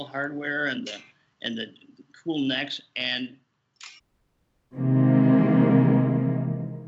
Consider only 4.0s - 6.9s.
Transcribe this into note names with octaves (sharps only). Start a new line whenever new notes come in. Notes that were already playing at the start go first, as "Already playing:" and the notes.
C3 D#3 E3 G#3 A#3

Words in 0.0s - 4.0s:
hardware, and the and the, the cool necks, and